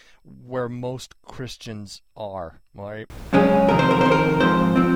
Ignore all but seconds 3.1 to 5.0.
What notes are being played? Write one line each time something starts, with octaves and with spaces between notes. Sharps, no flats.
F#2 C#3 G#3 C#4
F2 C3 D#3 A#4
C5
A#4
F2 C3 D#3 C5
A#4
G#2 F3 C4 C5
F3 C4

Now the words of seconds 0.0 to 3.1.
where most Christians are right?